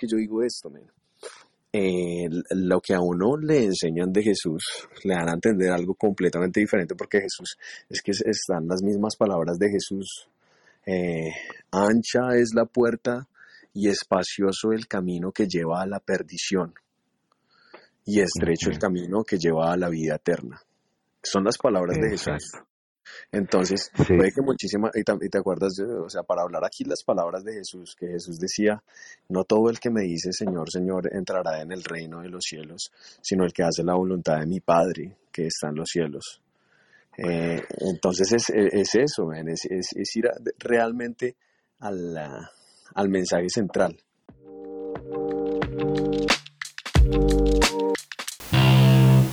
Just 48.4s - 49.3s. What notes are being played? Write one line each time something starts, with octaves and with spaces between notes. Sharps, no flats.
C2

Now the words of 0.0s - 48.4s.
yo digo esto, eh, lo que a uno le enseñan de Jesús, le dan a entender algo completamente diferente, porque Jesús, es que están las mismas palabras de Jesús. ancha es la puerta y espacioso el camino que lleva a la perdición, y estrecho el camino que lleva a la vida eterna. Son las palabras de Jesús. Entonces, Sí. puede que muchísima, y, te acuerdas, de- o sea, para hablar aquí las palabras de Jesús, que Jesús decía, no todo el que me dice Señor, Señor entrará en el reino de los cielos, sino el que hace la voluntad de mi Padre que está en los cielos. Eh, entonces es, es eso, man, es, es- es ir a- realmente al, ah, al mensaje central.